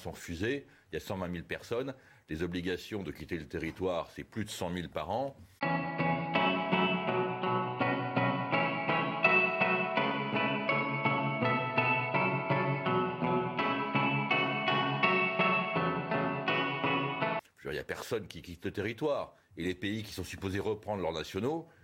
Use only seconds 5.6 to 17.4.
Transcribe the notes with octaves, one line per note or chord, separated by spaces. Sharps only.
E2 E3 C#4
E2 E3 C#4
F#2 F#3 A3 C#4 E4
F#2 F#3 A3 C#4 E4
B1 B2 F#3
B1 B2 F#3
B2 F#3 C#4 F#4 B4
B2 F#3 C#4 F#4 B4
E3 A3 C#4 E4 C#5
E3 A3 C#4 E4 C#5
F#3 A3 F#4 B4 E5
F#3 A3 F#4 B4 E5
C#2 C#3 A3 E4 B4
C#2 C#3 A3 E4 B4
C#3 A3 E4 C#5
C#3 A3 E4 C#5
B2 B3 A4 E5
B2 B3 A4 E5
C#3 F#3 C#4 E4 A4
C#3 F#3 C#4 E4 A4
E2 B2 F#3
E2 B2 F#3
C#2 C#3 A3 E4
C#2 C#3 A3 E4
C#2 C#3 E3 A3 F#4
C#2 C#3 E3 A3 F#4
F#3 A3 F#4 C#5 E5
F#3 A3 F#4 C#5 E5
E2 C#3 F#3 A3
E2 C#3 F#3 A3
C#3 E3 B3 F#4
C#3 E3 B3 F#4
E3 A3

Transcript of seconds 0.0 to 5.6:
sont refusées. Il y a 120 000 personnes. Les obligations de quitter le territoire, c'est plus de 100 000 par an.